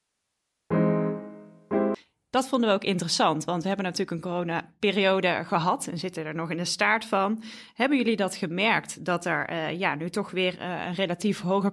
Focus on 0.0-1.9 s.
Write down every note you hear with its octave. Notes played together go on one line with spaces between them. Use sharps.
E3 G#3 C4 D#4
G#3 C4 E4 G4 C5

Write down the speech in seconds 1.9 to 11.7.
Dat vonden we ook interessant, want we hebben natuurlijk een coronaperiode gehad en zitten er nog in de staart van. Hebben jullie dat gemerkt, dat er uh, ja, nu toch weer uh, een relatief hoger